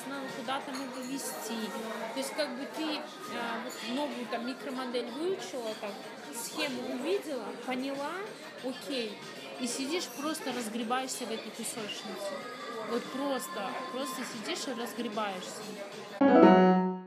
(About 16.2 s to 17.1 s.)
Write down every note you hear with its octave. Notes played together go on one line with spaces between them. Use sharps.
C#4
B3
E4
F#3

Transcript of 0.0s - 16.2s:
знала, куда там его вести. То есть как бы ты э, вот новую там микромодель выучила, так, схему увидела, поняла, окей, и сидишь просто разгребаешься в этой песочнице. Вот просто, просто сидишь и разгребаешься.